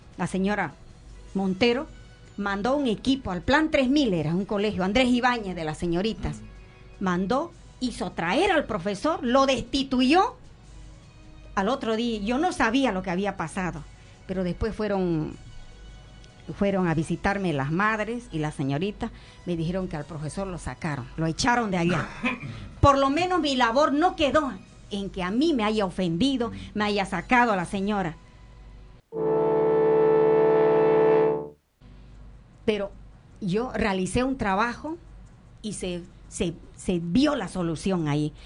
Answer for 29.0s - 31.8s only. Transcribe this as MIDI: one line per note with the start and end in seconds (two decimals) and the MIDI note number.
29.14 31.49 38
29.14 31.49 52
29.14 31.49 69